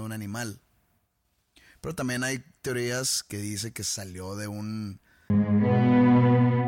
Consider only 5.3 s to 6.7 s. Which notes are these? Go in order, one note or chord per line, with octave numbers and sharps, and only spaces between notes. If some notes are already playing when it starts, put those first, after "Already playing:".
Already playing: G#2 G#3
B2 B3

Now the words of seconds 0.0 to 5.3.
un animal. Pero también hay teorías que dice que salió de un,